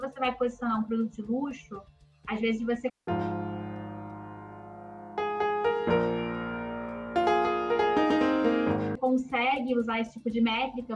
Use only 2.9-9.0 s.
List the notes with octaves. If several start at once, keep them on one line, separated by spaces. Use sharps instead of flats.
G#1 G#2 F3 F4
G#4
G#4
A#4
A#1 A#2 F3 A#4
F4
G#4
G#4
A#4
G#4
D#4
D#4
C4
A#3
G#1 G#2 D#3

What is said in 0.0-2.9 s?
você vai posicionar um produto de luxo, às vezes você